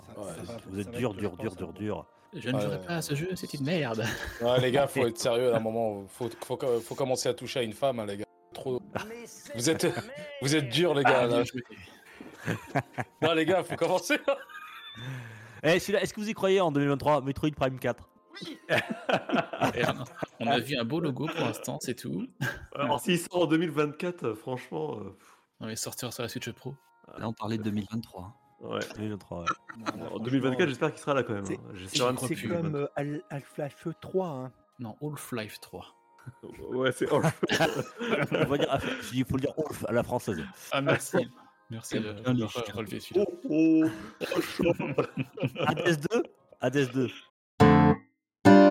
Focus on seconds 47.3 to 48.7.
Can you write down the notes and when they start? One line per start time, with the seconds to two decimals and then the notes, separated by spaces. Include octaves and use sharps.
47.60 F2 D3 A3
48.45 G3 D4 F4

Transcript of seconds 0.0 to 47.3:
Ça- Ouais, ça va- Vous êtes dur, dur, dur, dur, dur. Je ne Ouais. jouerai pas à ce jeu, c'est une merde. Ouais, les gars, faut être sérieux à un moment. Faut, faut, faut commencer à toucher à une femme, hein, les gars. Trop. Vous êtes, vous êtes durs, les gars. Ah, là. Non, les gars, faut commencer. Eh, est-ce que vous y croyez en 2023 Metroid Prime 4 Et on- a vu un beau logo pour l'instant, c'est tout. Alors, s'il sort en 2024, euh, franchement. euh, On va sortir sur la Switch Pro. Là, on parlait de 2023. ouais. 2023, ouais. En 2024, j'espère qu'il sera là quand même. C'est- hein. C'est comme euh, Al- Half-Life 3. Hein. Non, Half-Life 3. Ouais, c'est. On va dire, je dis, il faut le dire Wolf à la française. Ah, merci. Merci de, Bien de léché. relever celui-là. oh, oh, oh. Hades 2 Hades 2.